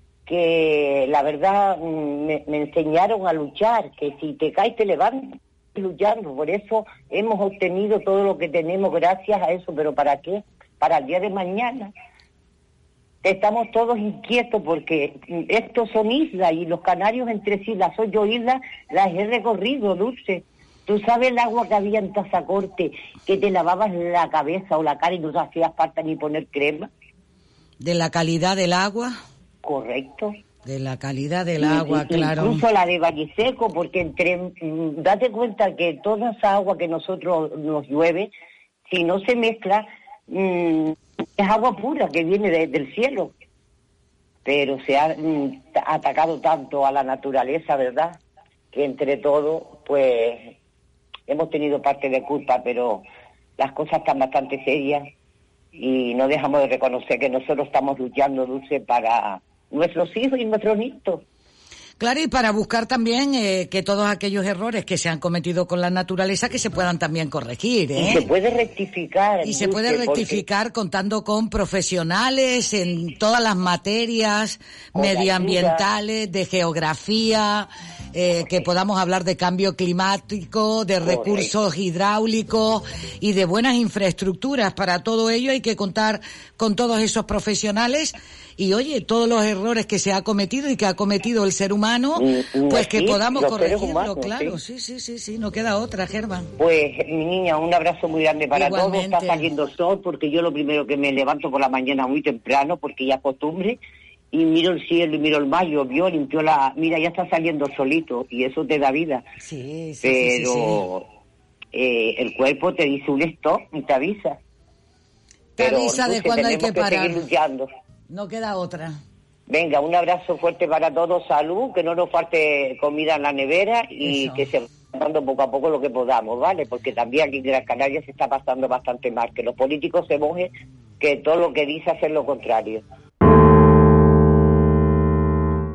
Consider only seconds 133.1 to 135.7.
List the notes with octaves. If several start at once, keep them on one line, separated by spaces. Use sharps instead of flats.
D#2 A3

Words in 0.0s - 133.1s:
que la verdad mm, me, enseñaron a luchar, que si te caes te levantas luchando, por eso hemos obtenido todo lo que tenemos gracias a eso, pero ¿para qué? Para el día de mañana. Estamos todos inquietos porque estos son islas y los canarios entre sí, las ocho islas las he recorrido, Dulce. Tú sabes el agua que había en Tazacorte, que te lavabas la cabeza o la cara y no te hacías falta ni poner crema. De la calidad del agua. Correcto. De la calidad del Y- agua, y- claro. Incluso la de Valleseco, porque entre, mm, date cuenta que toda esa agua que nosotros nos llueve, si no se mezcla, mm, es agua pura que viene de- del cielo. Pero se ha mm, ta- atacado tanto a la naturaleza, ¿verdad? Que entre todo, pues, hemos tenido parte de culpa, pero las cosas están bastante serias y no dejamos de reconocer que nosotros estamos luchando, Dulce, para nuestros hijos y nuestros nietos. Claro, y para buscar también eh, que todos aquellos errores que se han cometido con la naturaleza que se puedan también corregir, ¿eh? Y se puede rectificar. Y se puede porque- rectificar contando con profesionales en todas las materias Con medioambientales, de geografía, eh, que podamos hablar de cambio climático, de Correcto. recursos hidráulicos y de buenas infraestructuras. Para todo ello hay que contar con todos esos profesionales y oye, todos los errores que se ha cometido y que ha cometido el ser humano, Mm, pues que sí, podamos corregirlo, humanos, claro. sí. Sí, sí, sí, no queda otra, Gerba. Pues, mi niña, un abrazo muy grande para Igualmente. todos. Está saliendo sol porque yo lo primero que me levanto por la mañana muy temprano porque ya costumbre y miro el cielo y miro el mar, llovió, limpió la... Mira, ya está saliendo solito y eso te da vida. Sí, sí, Pero sí, eh, el cuerpo te dice un stop y te avisa. Te Pero, avisa de cuándo hay que parar. No queda otra. Venga, un abrazo fuerte para todos, salud, que no nos falte comida en la nevera y Eso. que se vaya dando poco a poco lo que podamos, ¿vale? Porque también aquí en Gran Canaria se está pasando bastante mal, que los políticos se mojen, que todo lo que dice hacer lo contrario.